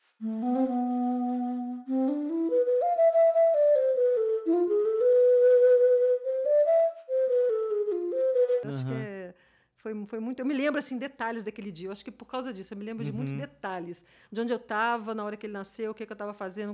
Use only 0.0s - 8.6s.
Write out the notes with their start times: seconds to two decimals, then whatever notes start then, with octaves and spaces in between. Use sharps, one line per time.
0.21 A3
0.42 B3
0.55 C4
0.68 B3
1.87 C4
2.08 D4
2.29 E4
2.50 B4
2.66 B4
2.82 F5
2.97 E5
3.13 E5
3.34 E5
3.54 D5
3.75 C5
3.96 B4
4.17 A4
4.46 E4
4.53 F4
4.69 G#4
4.85 A4
5.01 B4
6.25 C5
6.46 D5
6.66 E5
7.09 C5
7.29 B4
7.50 A4
7.71 G#4
7.86 G#4
7.92 F4
8.12 C5
8.34 B4
8.48 B4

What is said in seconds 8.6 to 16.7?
Eu uhum. acho que é, foi, foi muito... Eu me lembro, assim, detalhes daquele dia. Eu acho que por causa disso, eu me lembro de uhum. muitos detalhes. De onde eu estava, na hora que ele nasceu, o que, que eu estava fazendo,